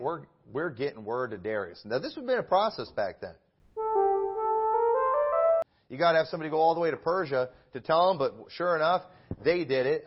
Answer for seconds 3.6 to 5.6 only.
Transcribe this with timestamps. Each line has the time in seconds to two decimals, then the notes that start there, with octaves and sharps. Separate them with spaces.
3.76 A4
3.95 G4
4.35 A4
4.55 A4
4.74 A#4
4.94 C5
5.14 D5
5.32 E5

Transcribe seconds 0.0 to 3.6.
We're, we're getting word to Darius. Now this would have been a process back then.